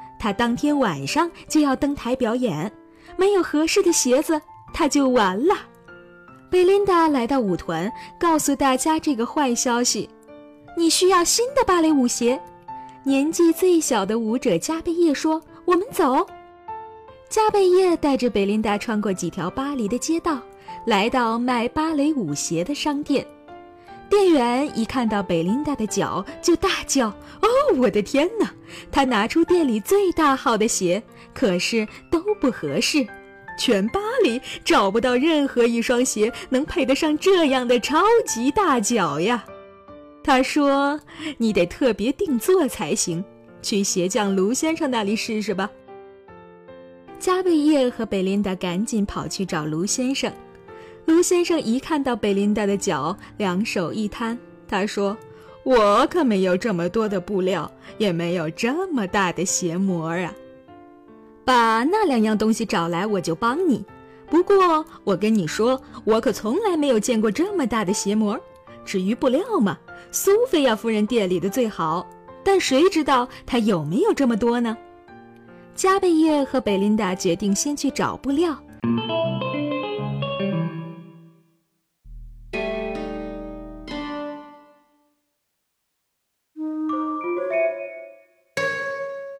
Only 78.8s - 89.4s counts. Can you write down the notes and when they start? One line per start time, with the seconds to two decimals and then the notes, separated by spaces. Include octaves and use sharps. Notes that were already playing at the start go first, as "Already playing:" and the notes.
78.84 A#2
78.98 A4
79.09 E4
79.23 C2
79.41 C5
79.54 D4
79.71 C5
79.83 G#4
79.98 C#2
80.22 C#5
80.40 G3
80.52 E3
82.05 D#1
82.53 G3 A3 G#5
82.95 D#4
83.88 D4 B5 C6
86.57 D#4
86.89 C5 D6
87.21 F4 D7
87.37 F#4 C5 C#5
87.50 E5 C#7 D#7
88.57 C#5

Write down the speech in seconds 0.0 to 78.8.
他当天晚上就要登台表演，没有合适的鞋子，他就完了。贝琳达来到舞团，告诉大家这个坏消息：你需要新的芭蕾舞鞋。年纪最小的舞者加贝叶说：“我们走。”加贝叶带着贝琳达穿过几条巴黎的街道，来到卖芭蕾舞鞋的商店。店员一看到贝琳达的脚，就大叫：“哦，我的天哪！”他拿出店里最大号的鞋，可是都不合适，全巴黎找不到任何一双鞋能配得上这样的超级大脚呀。他说：“你得特别定做才行，去鞋匠卢先生那里试试吧。”加贝叶和贝琳达赶紧跑去找卢先生。卢先生一看到贝琳达的脚，两手一摊，他说：“我可没有这么多的布料，也没有这么大的鞋模啊。把那两样东西找来，我就帮你。不过我跟你说，我可从来没有见过这么大的鞋模。至于布料嘛，苏菲亚夫人店里的最好，但谁知道她有没有这么多呢？”加贝叶和贝琳达决定先去找布料。